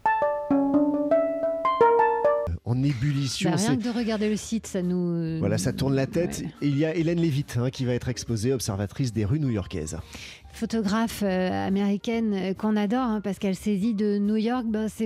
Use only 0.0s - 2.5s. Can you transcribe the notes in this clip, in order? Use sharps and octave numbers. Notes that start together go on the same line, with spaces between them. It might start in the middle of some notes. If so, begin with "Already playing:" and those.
A5
D5
C#4
D4
D5
E5
E5
C6
A#4
A5
D5